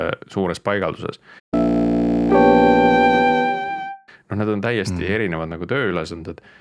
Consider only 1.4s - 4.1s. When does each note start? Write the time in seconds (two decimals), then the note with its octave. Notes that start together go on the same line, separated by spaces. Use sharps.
1.54 A#1 E5
2.32 B3 G4 B4 C#5 G5 A5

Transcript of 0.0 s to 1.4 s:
suures paigalduses.